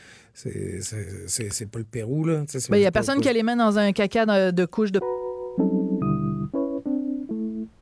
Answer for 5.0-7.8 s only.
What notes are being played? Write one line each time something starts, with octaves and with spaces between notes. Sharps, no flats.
F#4 B4 A#5
F#3 G3 C4 C#4 D#4 A4
D#2 B2 D3 G3 E4 D#6
C#4 E4 B4 C#5
C4 D4
A3 E4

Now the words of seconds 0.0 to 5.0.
C'est pas le Pérou, là. Il ben, y a personne qui les mains dans un caca de, de couches de